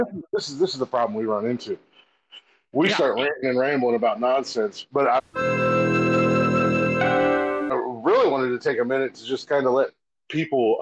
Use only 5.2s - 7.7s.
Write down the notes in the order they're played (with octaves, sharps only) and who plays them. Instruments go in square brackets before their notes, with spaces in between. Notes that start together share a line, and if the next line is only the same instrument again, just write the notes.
[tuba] E1 [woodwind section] D#3 E4 E6 [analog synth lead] C5
[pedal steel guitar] D4 G4 F#5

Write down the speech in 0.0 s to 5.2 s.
is- this is this is the problem we run into. We Yeah. start ranting and rambling about nonsense, but I